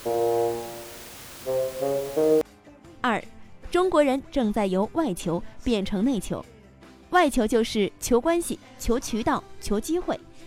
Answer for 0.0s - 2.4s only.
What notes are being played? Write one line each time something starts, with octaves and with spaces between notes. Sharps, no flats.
A#2
C3
C#3
D#3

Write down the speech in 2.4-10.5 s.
二，中国人正在由外求变成内求。外求就是求关系、求渠道、求机会；